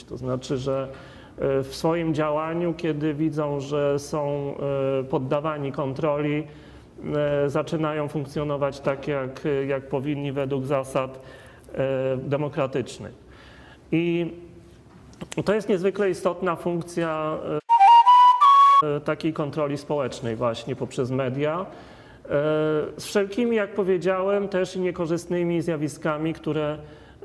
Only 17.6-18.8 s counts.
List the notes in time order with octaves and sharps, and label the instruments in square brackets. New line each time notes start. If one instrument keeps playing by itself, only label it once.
[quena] A#5
G5
A#5
B5
D6
C#6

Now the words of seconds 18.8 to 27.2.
takiej kontroli społecznej właśnie poprzez media, z wszelkimi, jak powiedziałem, też i niekorzystnymi zjawiskami, które